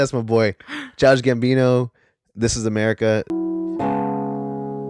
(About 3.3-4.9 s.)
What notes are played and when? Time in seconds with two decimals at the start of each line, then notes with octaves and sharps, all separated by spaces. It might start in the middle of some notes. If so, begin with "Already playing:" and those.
Already playing: F#3 E4
3.79 C#3 G#3 B3 A5